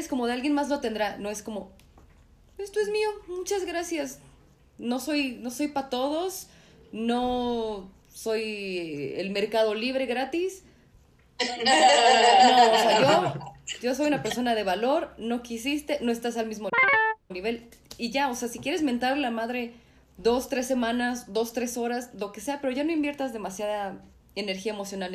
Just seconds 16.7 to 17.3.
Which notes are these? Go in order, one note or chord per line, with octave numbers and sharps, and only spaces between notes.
A#4
C5
G4
C#5
A4